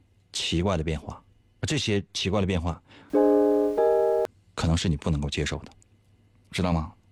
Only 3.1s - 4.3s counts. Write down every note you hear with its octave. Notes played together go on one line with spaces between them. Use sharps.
D4 G#4 C5 D#5 G#5
G4 A#4 D#5 G#5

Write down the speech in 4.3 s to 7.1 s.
可能是你不能够接受的，知道吗？